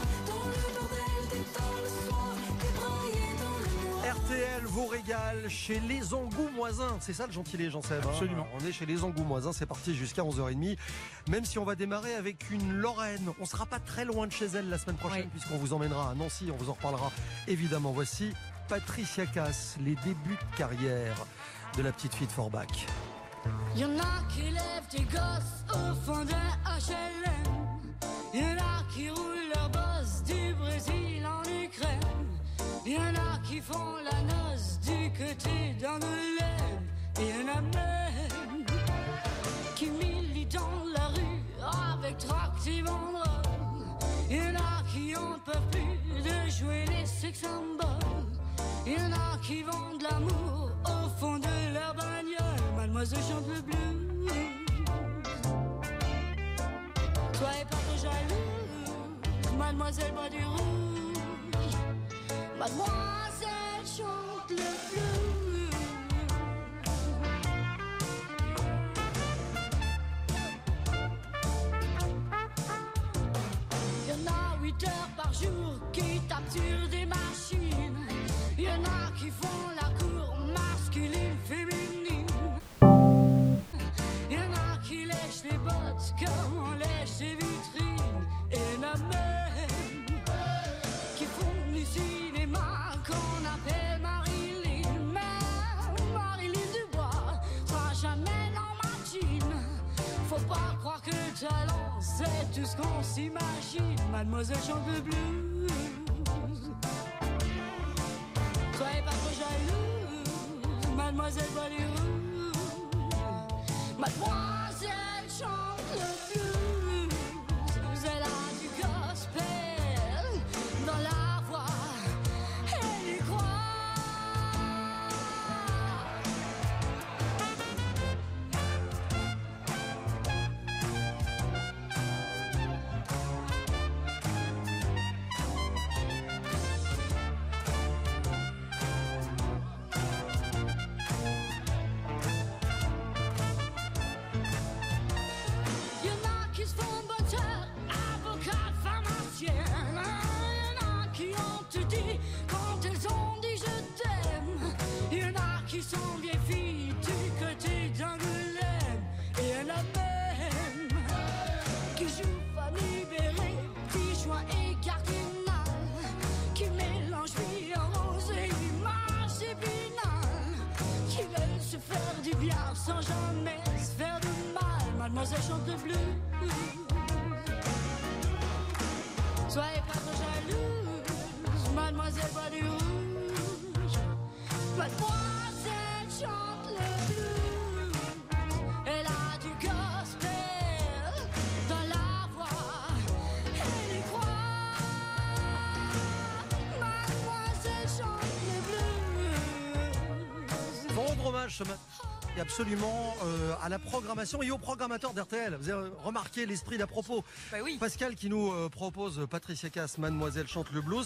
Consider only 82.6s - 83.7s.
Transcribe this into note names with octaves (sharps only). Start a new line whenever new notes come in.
F2 C3 G3 C4 D5